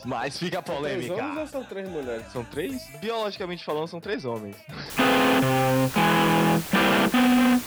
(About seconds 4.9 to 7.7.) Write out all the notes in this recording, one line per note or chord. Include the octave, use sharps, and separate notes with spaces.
A3 C4 C#4 F4 G#4 B4
C3
E3 G#3
G3 A3 A#3 C4 E4 G4
B3 C4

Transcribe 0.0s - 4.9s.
Mas fica a Três polêmica. homens ou são três mulheres? São três? Biologicamente falando, são três homens.